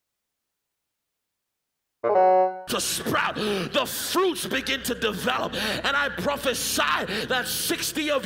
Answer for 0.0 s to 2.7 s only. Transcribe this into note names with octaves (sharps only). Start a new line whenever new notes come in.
A#2
G#3
F#3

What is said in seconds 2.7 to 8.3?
to sprout, the fruits begin to develop. And I prophesy that 60 of